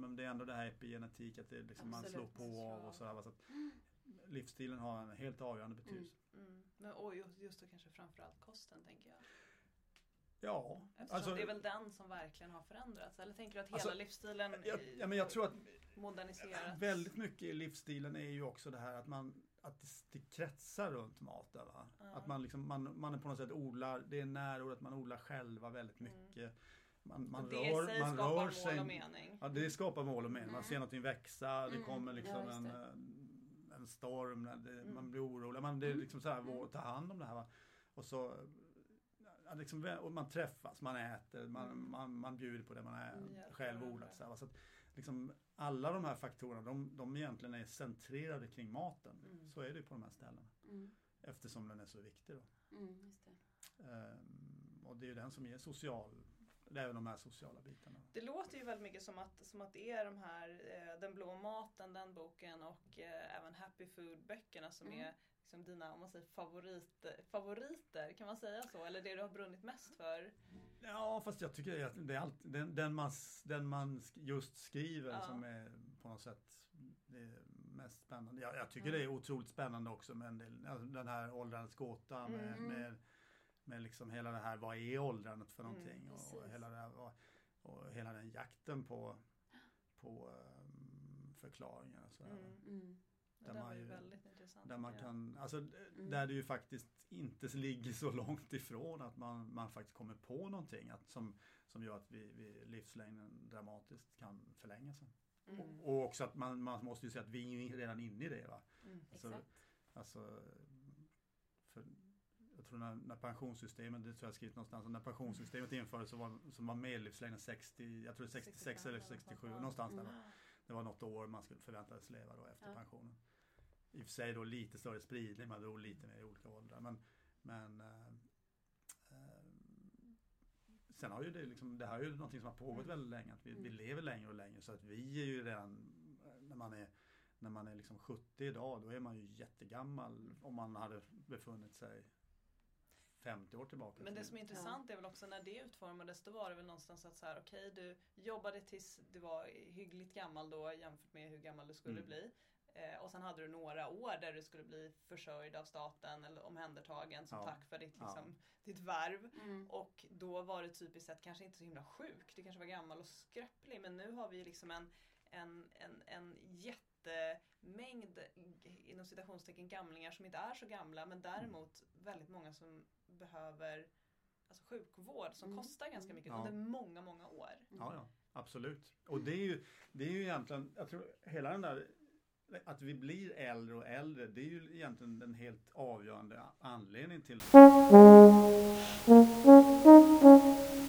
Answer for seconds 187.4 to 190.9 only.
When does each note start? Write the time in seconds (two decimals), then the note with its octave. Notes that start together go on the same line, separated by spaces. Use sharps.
187.55 C#4
187.92 G#3
189.09 A#3
189.47 C#4
189.86 D#4
190.24 C#4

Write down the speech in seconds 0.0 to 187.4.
men det är ändå det här epigenetik, att det liksom man slår på av och sådär. Så att livsstilen har en helt avgörande betydelse. Mm, mm. Men, och just då kanske framförallt kosten tänker jag. Ja. Eftersom alltså, det är väl den som verkligen har förändrats? Eller tänker du att hela alltså, livsstilen ja, ja, men jag tror att? Väldigt mycket i livsstilen är ju också det här att man att det, kretsar runt maten. Mm. Att man, liksom, man, man är på något sätt odlar, det är närodlat, man odlar själva väldigt mm. mycket. Man, man det rör, man skapar rör sig, mål och mening. Ja, det skapar mål och mening. Man mm. ser någonting växa, det mm. kommer liksom ja, en, en storm, det, man blir orolig. Man, det är liksom så här, ta hand om det här. Va? Och så liksom, och man träffas, man äter, man, man, man bjuder på det man är själv odlat. Så, så att, liksom, alla de här faktorerna, de, de egentligen är centrerade kring maten. Mm. Så är det på de här ställena. Mm. Eftersom den är så viktig. Då. Mm, ehm, och det är ju den som ger social det är de här sociala bitarna. Det låter ju väldigt mycket som att, som att det är de här, eh, Den blå maten, den boken och eh, även Happy Food böckerna som mm. är liksom dina om man säger, favorit, favoriter. Kan man säga så? Eller det du har brunnit mest för? Ja fast jag tycker att det är alltid, den, den, man, den man just skriver ja. som är på något sätt det mest spännande. Jag, jag tycker mm. det är otroligt spännande också med en del, alltså den här åldrandets gåta med, mm. med, med liksom hela det här, vad är åldrandet för mm, någonting? Mm, och, hela det här, och, och, hela den jakten på, på um, förklaringar. Och sådär. Mm, mm. Där det man ju, väldigt intressant. Där man kan, alltså, mm. där det ju faktiskt inte ligger så långt ifrån att man, man faktiskt kommer på någonting att, som, som gör att vi, vi livslängden dramatiskt kan förlänga sig. Mm. Och, och, också att man, man måste ju säga att vi är redan inne i det. Va? Mm, alltså, alltså, för, jag tror när, när pensionssystemet, det tror jag skrivit någonstans, när pensionssystemet infördes så var, så var medellivslängden 60, jag tror 66 65, eller 67, någonstans där. Mm. Det var något år man skulle förväntades leva då efter ja. pensionen i och för sig då lite större spridning, man drog lite mer i olika åldrar. Men, men eh, eh, Sen har ju det liksom, det här är ju någonting som har pågått mm. väldigt länge, att vi, vi mm. lever längre och längre så att vi är ju redan, när man är när man är liksom 70 idag, då är man ju jättegammal om man hade befunnit sig 50 år tillbaka. Men det som är intressant är väl också när det utformades, då var det väl någonstans att så här, okej okay, du jobbade tills du var hyggligt gammal då jämfört med hur gammal du skulle mm. bli. Eh, och sen hade du några år där du skulle bli försörjd av staten eller omhändertagen som ja. tack för ditt, liksom, ja. ditt värv. Mm. Och då var du typiskt sett kanske inte så himla sjuk. Du kanske var gammal och skröplig. Men nu har vi liksom en, en, en, en jättemängd inom citationstecken gamlingar som inte är så gamla men däremot väldigt många som behöver alltså sjukvård som mm. kostar ganska mycket ja. under många, många år. Ja, ja. Absolut. Och det är ju, det är ju egentligen, jag tror hela den där att vi blir äldre och äldre, det är ju egentligen den helt avgörande anledningen till